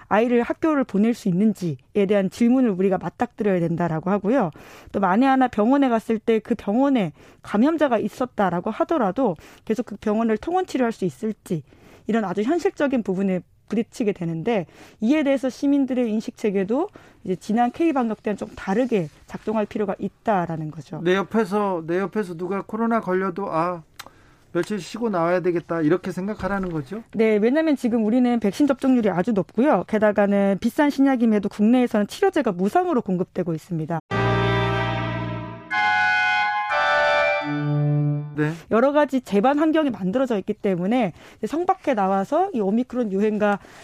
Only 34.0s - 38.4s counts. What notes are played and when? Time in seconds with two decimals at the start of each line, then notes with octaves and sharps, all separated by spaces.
34.11 A#1 G#3 D#4 E4 G4
35.71 F#5 G#5 C6
36.70 D5 E5 F#5 G5 A5 D6
37.43 D3